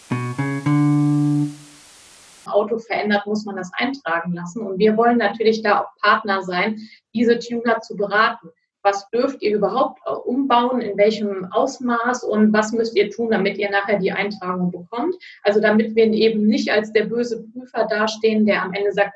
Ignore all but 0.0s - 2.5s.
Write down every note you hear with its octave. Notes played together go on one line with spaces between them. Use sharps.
B2
C#3
D3